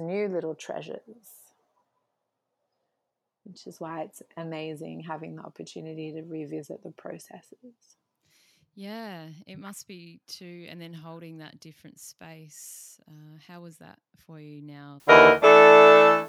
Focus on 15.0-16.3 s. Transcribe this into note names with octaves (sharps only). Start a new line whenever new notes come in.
D#2 D3 E3 A#4 D#5
E3 A3 D4 A4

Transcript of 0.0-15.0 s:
new little treasures, which is why it's amazing having the opportunity to revisit the processes. Yeah, it must be too. And then holding that different space. Uh, how was that for you now?